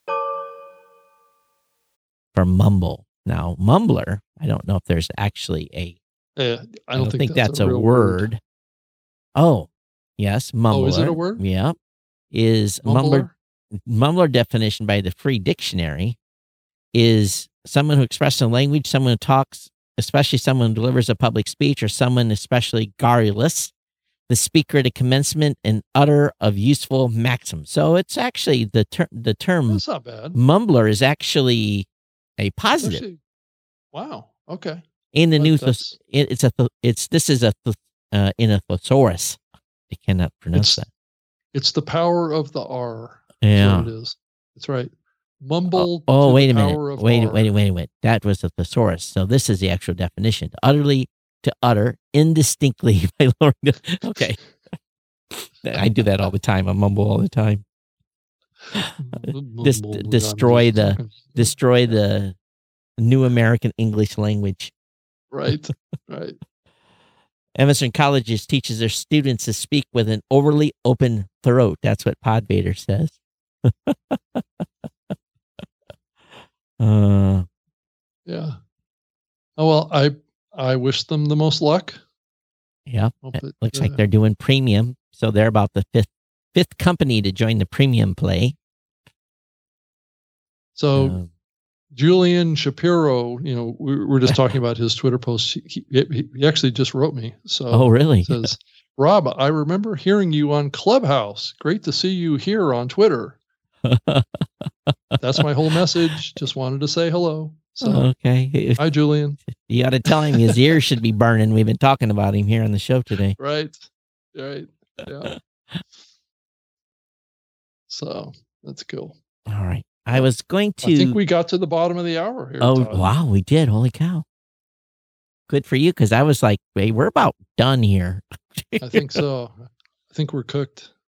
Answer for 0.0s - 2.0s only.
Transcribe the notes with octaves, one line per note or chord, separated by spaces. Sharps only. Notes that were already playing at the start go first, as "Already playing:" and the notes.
A#4 C#5 A5 D6